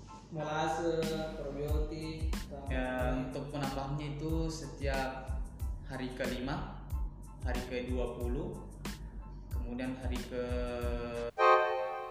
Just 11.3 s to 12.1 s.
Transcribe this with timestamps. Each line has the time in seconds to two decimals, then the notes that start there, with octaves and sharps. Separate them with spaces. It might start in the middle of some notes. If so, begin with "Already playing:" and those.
11.38 F#4 A4 C5 D#5 G5